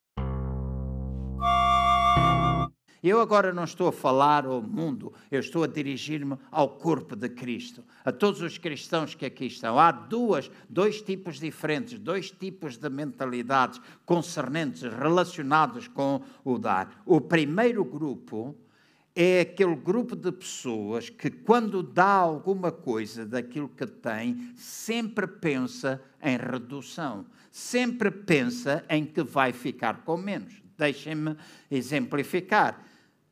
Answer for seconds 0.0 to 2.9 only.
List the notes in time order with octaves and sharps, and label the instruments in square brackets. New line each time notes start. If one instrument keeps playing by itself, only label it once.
[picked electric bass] C2
[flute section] F5 C#6 D6
[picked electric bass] B1 C3 E3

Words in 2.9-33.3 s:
Eu agora não estou a falar ao mundo, eu estou a dirigir-me ao corpo de Cristo, a todos os cristãos que aqui estão. Há duas, dois tipos diferentes, dois tipos de mentalidades concernentes, relacionados com o dar. O primeiro grupo é aquele grupo de pessoas que, quando dá alguma coisa daquilo que tem, sempre pensa em redução, sempre pensa em que vai ficar com menos. Deixem-me exemplificar